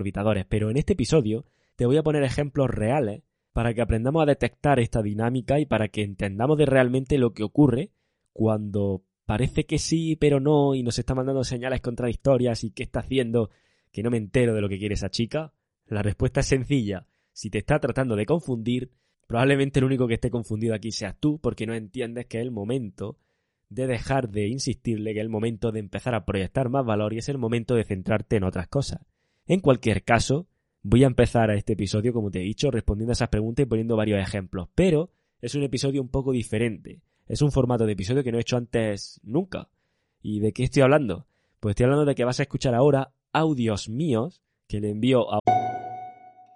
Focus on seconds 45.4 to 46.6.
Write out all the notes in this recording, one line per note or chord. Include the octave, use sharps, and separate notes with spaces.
F#5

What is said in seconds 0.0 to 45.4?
orbitadores, pero en este episodio te voy a poner ejemplos reales para que aprendamos a detectar esta dinámica y para que entendamos de realmente lo que ocurre cuando parece que sí, pero no, y nos está mandando señales contradictorias y qué está haciendo, que no me entero de lo que quiere esa chica. La respuesta es sencilla. Si te está tratando de confundir, probablemente el único que esté confundido aquí seas tú, porque no entiendes que es el momento de dejar de insistirle, que es el momento de empezar a proyectar más valor y es el momento de centrarte en otras cosas. En cualquier caso, Voy a empezar a este episodio, como te he dicho, respondiendo a esas preguntas y poniendo varios ejemplos, pero es un episodio un poco diferente. Es un formato de episodio que no he hecho antes nunca. ¿Y de qué estoy hablando? Pues estoy hablando de que vas a escuchar ahora audios míos que le envío a